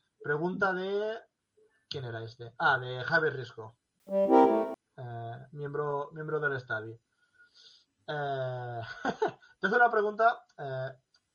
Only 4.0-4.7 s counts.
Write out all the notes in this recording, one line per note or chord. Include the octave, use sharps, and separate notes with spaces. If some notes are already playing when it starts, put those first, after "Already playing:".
G3
C4 E4 G4 A#4
A3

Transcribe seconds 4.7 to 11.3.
eh, miembro, miembro del Stavi. Eh, te hace una pregunta eh,